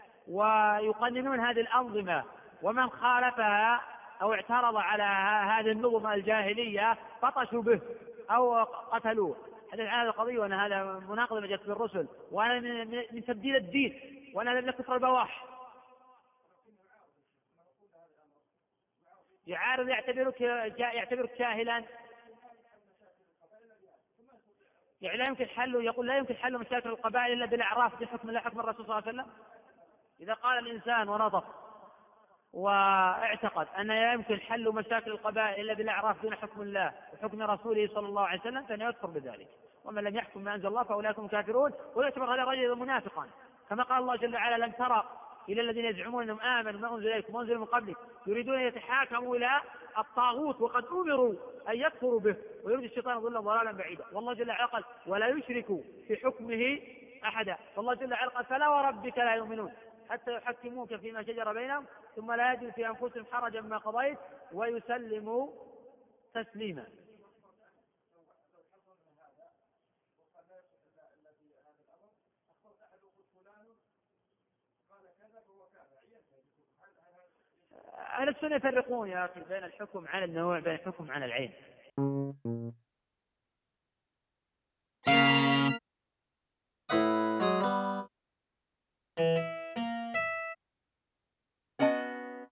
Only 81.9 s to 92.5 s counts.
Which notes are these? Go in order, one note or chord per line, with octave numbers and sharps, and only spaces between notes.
C#3
A#2
C#3 A#3 F5 F6 B6
A2 E4 B4 E5 F#5 D#6
F#3 G#3 G#4 D#6
G3 B3
E3
E4
A#3
E5
B3 C#4 F#4 D#5 A5